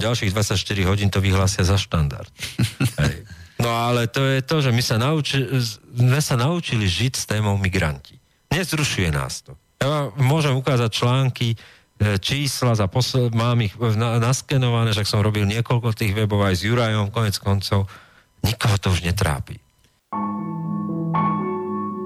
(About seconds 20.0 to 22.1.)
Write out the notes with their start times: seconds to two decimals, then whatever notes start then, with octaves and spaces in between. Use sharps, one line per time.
20.13 G#2 A5 C#6
20.38 E3
20.64 G#2
20.89 E3
21.14 G#2 A5 C#6
21.39 F#3
21.65 G#2
21.90 F#3